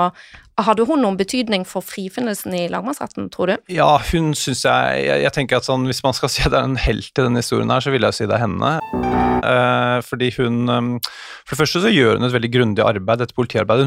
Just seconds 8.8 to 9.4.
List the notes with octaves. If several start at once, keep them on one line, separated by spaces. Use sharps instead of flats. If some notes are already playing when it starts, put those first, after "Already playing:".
Already playing: A5
B1
G5
B1 F#5
G5